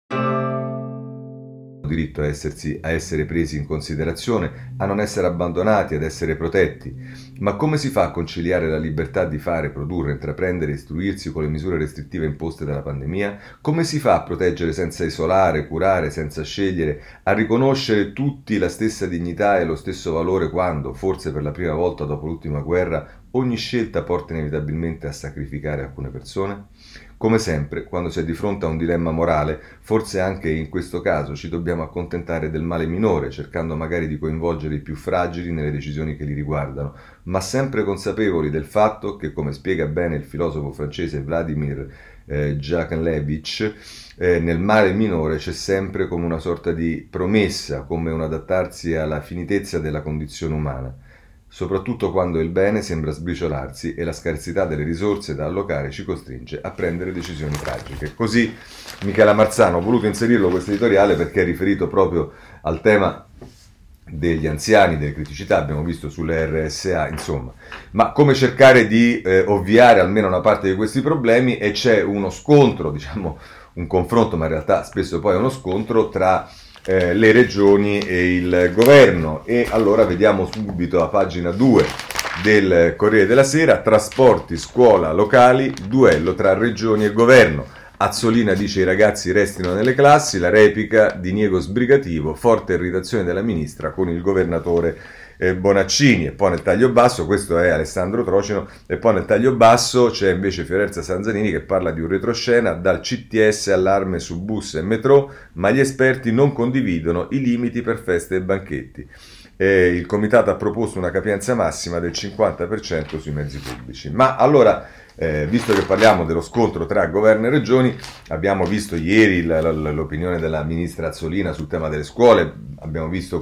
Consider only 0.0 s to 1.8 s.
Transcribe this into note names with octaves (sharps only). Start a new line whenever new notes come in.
C3 A3 D5 E5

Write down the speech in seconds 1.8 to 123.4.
diritto a, essersi, a essere presi in considerazione, a non essere abbandonati, ad essere protetti. Ma come si fa a conciliare la libertà di fare, produrre, intraprendere, istruirsi con le misure restrittive imposte dalla pandemia? Come si fa a proteggere senza isolare, curare, senza scegliere, a riconoscere tutti la stessa dignità e lo stesso valore quando, forse per la prima volta dopo l'ultima guerra, ogni scelta porta inevitabilmente a sacrificare alcune persone? Come sempre, quando si è di fronte a un dilemma morale, forse anche in questo caso ci dobbiamo accontentare del male minore, cercando magari di coinvolgere i più fragili nelle decisioni che li riguardano, ma sempre consapevoli del fatto che, come spiega bene il filosofo francese Vladimir eh, Jakenlevich, eh, nel male minore c'è sempre come una sorta di promessa, come un adattarsi alla finitezza della condizione umana soprattutto quando il bene sembra sbriciolarsi e la scarsità delle risorse da allocare ci costringe a prendere decisioni tragiche. Così Michela Marzano ho voluto inserirlo questo editoriale perché è riferito proprio al tema degli anziani, delle criticità, abbiamo visto sulle RSA, insomma. Ma come cercare di eh, ovviare almeno una parte di questi problemi e c'è uno scontro, diciamo un confronto, ma in realtà spesso poi è uno scontro tra eh, le regioni e il governo. E allora vediamo subito a pagina 2 del Corriere della Sera, trasporti, scuola, locali, duello tra regioni e governo. Azzolina dice i ragazzi restino nelle classi, la replica, diniego sbrigativo, forte irritazione della ministra con il governatore eh, Bonaccini e poi nel taglio basso, questo è Alessandro Trocino, e poi nel taglio basso c'è invece Fiorenza Sanzanini che parla di un retroscena dal CTS allarme su bus e metro, ma gli esperti non condividono i limiti per feste e banchetti. E il comitato ha proposto una capienza massima del 50% sui mezzi pubblici. Ma allora eh, visto che parliamo dello scontro tra governo e regioni, abbiamo visto ieri l- l- l'opinione della ministra Azzolina sul tema delle scuole, abbiamo visto